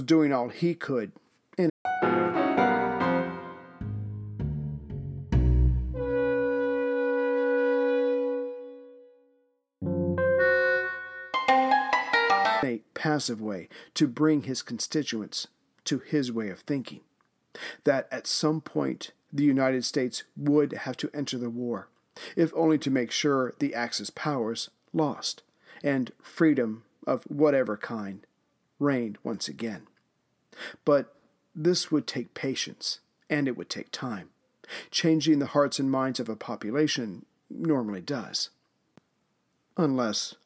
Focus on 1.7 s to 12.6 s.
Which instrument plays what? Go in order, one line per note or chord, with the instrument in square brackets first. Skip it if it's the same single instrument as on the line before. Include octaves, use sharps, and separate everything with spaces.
[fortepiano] F#5
G#2 B2 F3
C#4 D#4 E4 F#4
B1 G3 B3 A#4 F5 F#5
F2 C5 C6
[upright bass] G#1
D2
F#1
B1
[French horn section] C#4 B4
[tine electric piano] F#2 D#3 F3
C5
[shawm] F#4
[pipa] C6
C4
G#5
B5
A#4
G3
A3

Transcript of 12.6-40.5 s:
a passive way, to bring his constituents to his way of thinking that at some point the United States would have to enter the war, if only to make sure the Axis powers lost, and freedom of whatever kind reigned once again. But this would take patience, and it would take time. Changing the hearts and minds of a population normally does, unless